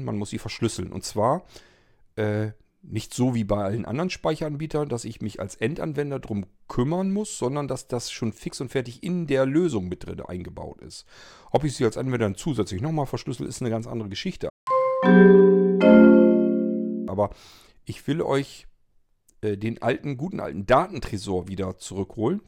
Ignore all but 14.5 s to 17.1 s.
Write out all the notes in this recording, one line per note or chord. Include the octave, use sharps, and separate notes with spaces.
C5 C6
F#3 B3 D4 G4 G#4
A3 C#4 F4 C5 D#5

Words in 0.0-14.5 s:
Man muss sie verschlüsseln. Und zwar äh, nicht so wie bei allen anderen Speicheranbietern, dass ich mich als Endanwender drum kümmern muss, sondern dass das schon fix und fertig in der Lösung mit drin eingebaut ist. Ob ich sie als Anwender dann zusätzlich nochmal verschlüssel, ist eine ganz andere Geschichte.